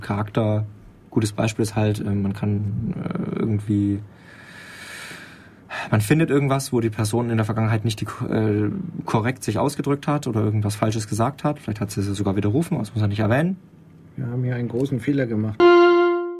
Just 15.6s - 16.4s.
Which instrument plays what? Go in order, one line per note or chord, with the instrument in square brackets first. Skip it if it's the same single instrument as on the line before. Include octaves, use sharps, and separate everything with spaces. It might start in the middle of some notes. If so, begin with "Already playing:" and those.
Already playing: [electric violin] F4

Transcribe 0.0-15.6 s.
Charakter, gutes Beispiel ist halt, äh, man kann äh, irgendwie man findet irgendwas, wo die Person in der Vergangenheit nicht die, äh, korrekt sich ausgedrückt hat oder irgendwas Falsches gesagt hat. Vielleicht hat sie es sogar widerrufen, aber das muss man nicht erwähnen. Wir haben hier einen großen Fehler gemacht.